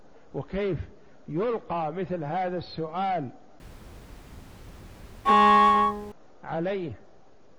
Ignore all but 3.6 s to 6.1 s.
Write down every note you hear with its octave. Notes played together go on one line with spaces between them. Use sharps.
G#3 C#6